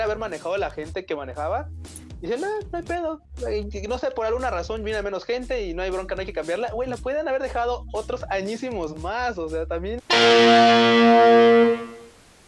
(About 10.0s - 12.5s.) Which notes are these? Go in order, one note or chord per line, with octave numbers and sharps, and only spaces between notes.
A#3 F4